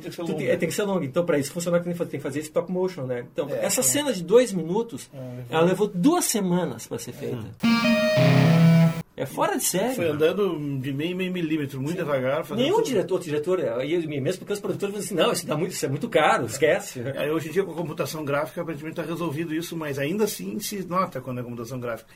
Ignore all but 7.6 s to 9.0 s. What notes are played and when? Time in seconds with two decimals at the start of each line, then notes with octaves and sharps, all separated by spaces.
7.64 A#3
7.85 D#5
8.17 C3 E3
8.46 E3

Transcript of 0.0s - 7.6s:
tem que ser longa. tem, é, tem que ser longa. Então, para isso funcionar, tem que fazer- fazer stop motion, né? Então, É, essa é. cena de dois minutos, É, ela levou duas semanas para ser feita.